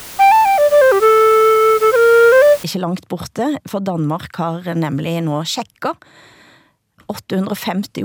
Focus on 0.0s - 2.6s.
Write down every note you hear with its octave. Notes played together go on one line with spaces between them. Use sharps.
G5
A5
G5
D5
D5
C5
G4
A4
A4
C5
A#4
C5
D5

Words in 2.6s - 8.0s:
ikke langt borte, for Danmark har nemlig nå tjekket. 850